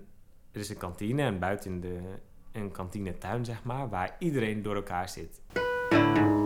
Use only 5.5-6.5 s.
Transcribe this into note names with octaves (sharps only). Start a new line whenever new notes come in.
B4
A2 D3 E4
G#2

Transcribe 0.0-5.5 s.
er is een kantine en buiten de, een kantinetuin, zeg maar, waar iedereen door elkaar zit.